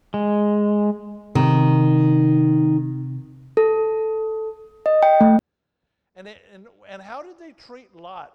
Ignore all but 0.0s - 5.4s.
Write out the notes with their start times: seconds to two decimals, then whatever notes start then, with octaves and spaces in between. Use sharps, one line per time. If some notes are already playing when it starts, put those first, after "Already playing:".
0.14 G#3
1.35 C3 D#3
3.57 A4
4.86 D#5
5.03 G5
5.21 A3